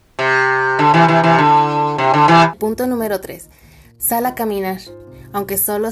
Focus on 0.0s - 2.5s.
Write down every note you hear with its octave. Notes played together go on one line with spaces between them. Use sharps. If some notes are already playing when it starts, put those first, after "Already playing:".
C3
D3
C3 E3
C3 E3
C3 E3
D3
C3
D3
C3 E3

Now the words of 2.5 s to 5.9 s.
punto número 3. Sal a caminar aunque solo